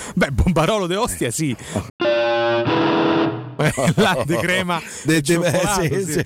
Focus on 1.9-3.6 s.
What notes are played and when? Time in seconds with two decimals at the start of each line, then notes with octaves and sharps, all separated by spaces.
2.01 F4 D5
2.66 B2 D3 D#3 E4 G#4 B4